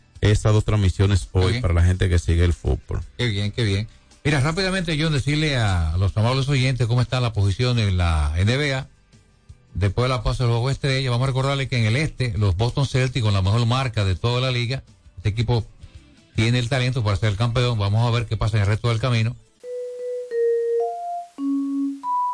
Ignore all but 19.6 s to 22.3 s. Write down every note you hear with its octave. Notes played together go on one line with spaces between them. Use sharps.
B4
B4
A#4
F5
C#4
B5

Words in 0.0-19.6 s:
Estas dos transmisiones hoy para la gente que sigue el fútbol. Qué bien, qué bien. Mira, rápidamente yo decirle a los amables oyentes cómo está la posición en la NBA. Después de la pausa del juego estrella, vamos a recordarle que en el este, los Boston Celtics con la mejor marca de toda la liga, este equipo tiene el talento para ser el campeón. Vamos a ver qué pasa en el resto del camino.